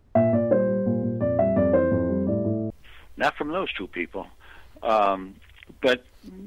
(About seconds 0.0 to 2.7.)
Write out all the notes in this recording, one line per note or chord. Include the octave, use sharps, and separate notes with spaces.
A#2 E5
A#2 D5
G3 C5
G3
A#2
A#2
F2 D5
G3 E5
F2 D5
E3 C5
F2
G3
A2 D5
A2